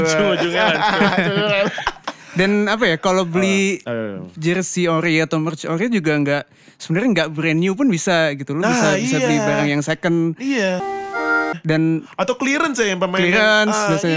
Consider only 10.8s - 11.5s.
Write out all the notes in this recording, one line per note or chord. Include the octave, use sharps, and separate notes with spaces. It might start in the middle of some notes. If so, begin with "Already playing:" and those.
Already playing: G4
D#4 A#4 F5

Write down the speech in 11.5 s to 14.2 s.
dan Atau clearance ya yang pemain Clearance ah, biasanya.